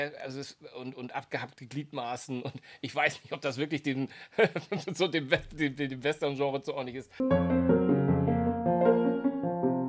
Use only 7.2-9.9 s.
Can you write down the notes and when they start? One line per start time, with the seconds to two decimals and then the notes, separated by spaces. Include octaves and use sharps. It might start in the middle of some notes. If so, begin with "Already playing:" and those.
Already playing: C4
7.31 F2 C#5
7.50 C4 C5
7.69 F#3 A#4
7.89 C#3
8.08 F2
8.27 A#3
8.46 A#3
8.66 F3
8.81 C5
8.85 A#3 A#4
9.05 C#4
9.24 C#4
9.43 F3
9.63 C3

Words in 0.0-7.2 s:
äh, also es, und, und abgehackte Gliedmaßen. Und ich weiß nicht, ob das wirklich dem, so dem, dem, dem Western-Genre zuordentlich ist.